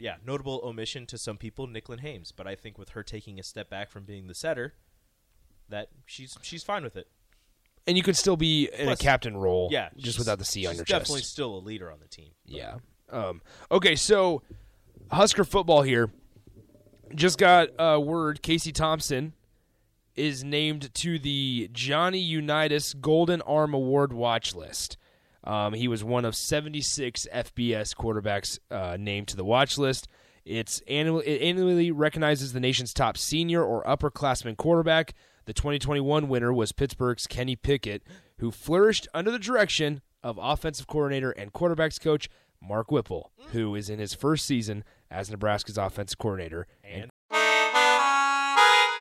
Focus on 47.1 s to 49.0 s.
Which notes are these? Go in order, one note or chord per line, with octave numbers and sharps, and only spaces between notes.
A3 D4 D#4
B3 D4
C#4
G#4 A#4 B4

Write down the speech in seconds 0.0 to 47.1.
Yeah, notable omission to some people, Nicklin Hames. But I think with her taking a step back from being the setter, that she's she's fine with it. And you could still be in Plus- a captain role, Yeah, just without the C on she's your definitely chest. still a leader on the team. Yeah. Um, okay, so Husker football here. Just got uh, word Casey Thompson is named to the Johnny Unitas Golden Arm Award watch list. Um, he was one of 76 FBS quarterbacks uh, named to the watch list. It's annual, it annually recognizes the nation's top senior or upperclassman quarterback. The 2021 winner was Pittsburgh's Kenny Pickett, who flourished under the direction of offensive coordinator and quarterbacks coach Mark Whipple, who is in his first season as Nebraska's offensive coordinator and, And?